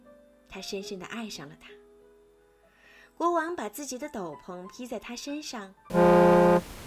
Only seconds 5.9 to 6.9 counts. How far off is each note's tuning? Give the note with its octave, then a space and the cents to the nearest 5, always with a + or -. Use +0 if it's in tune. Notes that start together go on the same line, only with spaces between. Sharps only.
F3 +10 G#3 -20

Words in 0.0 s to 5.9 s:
他深深的爱上了她。国王把自己的斗篷披在她身上，